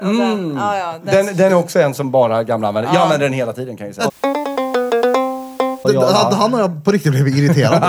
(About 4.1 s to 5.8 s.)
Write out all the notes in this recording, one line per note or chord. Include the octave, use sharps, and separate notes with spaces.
C#4
D4
C#4
C4
B3
A#3
B3
C4
C4